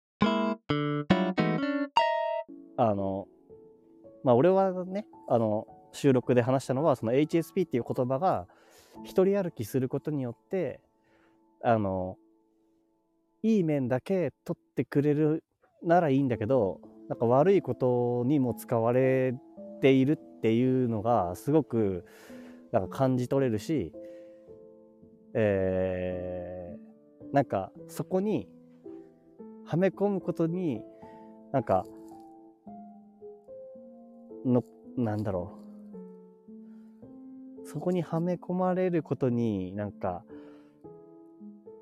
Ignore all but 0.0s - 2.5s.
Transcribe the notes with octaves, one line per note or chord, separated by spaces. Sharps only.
G#3 A#3 E4
D3
F#3 G3 D4 E4 F4 C#5
E3 G#3 A3 B3 D#4 F#4
C#4 D4
D#5 E5 A#5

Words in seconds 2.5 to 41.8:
あの、まあ俺はね、あの、収録で話したのは、その HSP っていう言葉が、一人歩きすることによって、あの、いい面だけ取ってくれるならいいんだけど、なんか悪いことにも使われているっていうのがすごくなんか感じ取れるし、えー、なんかそこにはめ込むことになんかのなんだろう。そこにはめ込まれることになんか